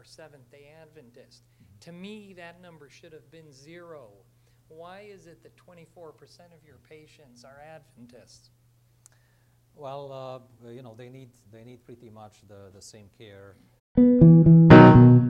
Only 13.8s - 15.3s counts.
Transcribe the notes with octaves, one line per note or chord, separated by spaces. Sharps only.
B3
E3
E3
B2 D#3 F#3
B2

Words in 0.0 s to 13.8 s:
Seventh-day Adventist. Mm-hmm. To me, that number should have been zero. Why is it that twenty-four percent of your patients are Adventists? Well, uh, you know, they need, they need pretty much the, the same care.